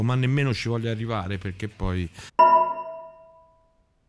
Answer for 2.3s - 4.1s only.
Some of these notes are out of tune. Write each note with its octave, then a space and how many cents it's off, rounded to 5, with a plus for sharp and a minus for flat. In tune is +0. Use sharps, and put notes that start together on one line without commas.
E5 -20 B5 +0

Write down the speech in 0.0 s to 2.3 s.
ma nemmeno ci voglio arrivare perché poi